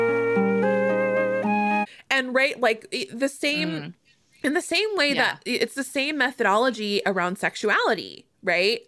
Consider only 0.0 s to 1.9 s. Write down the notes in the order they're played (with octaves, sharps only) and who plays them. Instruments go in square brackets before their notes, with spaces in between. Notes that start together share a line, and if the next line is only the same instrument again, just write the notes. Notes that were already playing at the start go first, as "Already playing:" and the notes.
Already playing: [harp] A#2 [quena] A#4
[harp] C#4
G3
[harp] G#4 [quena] C5
[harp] D#4
D#4
[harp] G#3 [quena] G#5 A#5
[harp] D#4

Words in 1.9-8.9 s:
And right, like the same. Mm. In the same way yeah. that it's the same methodology around sexuality, right?